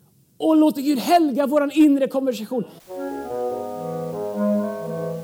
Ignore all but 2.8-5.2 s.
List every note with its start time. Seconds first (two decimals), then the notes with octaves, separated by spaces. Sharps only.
2.89 F#3
2.97 C#4
3.10 C#2
3.24 B3
3.30 B2
3.51 G#2
3.71 E3
3.92 G#2
4.12 G#2
4.33 G#2 G#3
4.55 G#2
4.62 A3
4.75 E3
4.88 A3
4.95 G#2